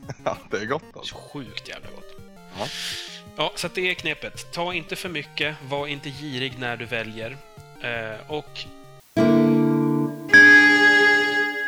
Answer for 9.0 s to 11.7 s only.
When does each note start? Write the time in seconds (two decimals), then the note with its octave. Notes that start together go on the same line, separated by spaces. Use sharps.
9.17 D3 A#3 E4
10.34 D4 G#4 G#6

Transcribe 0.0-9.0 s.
Ja, det är gott Så alltså. sjukt jävla gott. Ja. Ja, så det är knepet. Ta inte för mycket, var inte girig när du väljer. Eh, och